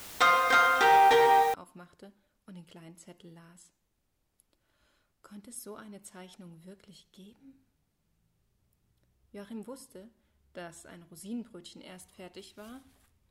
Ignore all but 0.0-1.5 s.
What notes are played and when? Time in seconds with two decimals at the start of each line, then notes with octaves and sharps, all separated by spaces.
0.20 C5 F5 D#6
0.50 C5 F5 D#6
0.81 G4 A#4 G5 A#5
1.11 G4 A#4 G5 A#5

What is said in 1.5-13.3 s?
aufmachte und den kleinen Zettel las. Konnte es so eine Zeichnung wirklich geben? Joachim wusste, dass ein Rosinenbrötchen erst fertig war,